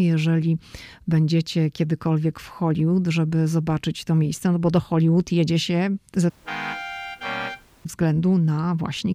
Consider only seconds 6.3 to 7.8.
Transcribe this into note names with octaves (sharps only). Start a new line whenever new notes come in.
D#3 G#3 B3 F5 G5
B2 G3 A#3 C#4 F5 G5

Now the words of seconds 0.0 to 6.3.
jeżeli będziecie kiedykolwiek w Hollywood, żeby zobaczyć to miejsce, no bo do Hollywood jedzie się ze